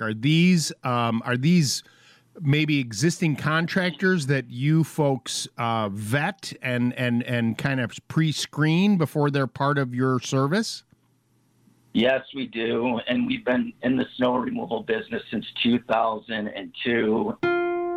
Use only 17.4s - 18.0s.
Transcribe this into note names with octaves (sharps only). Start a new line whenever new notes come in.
F4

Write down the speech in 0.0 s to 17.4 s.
Are these um, are these maybe existing contractors that you folks uh, vet and and and kind of pre-screen before they're part of your service? Yes, we do, and we've been in the snow removal business since 2002,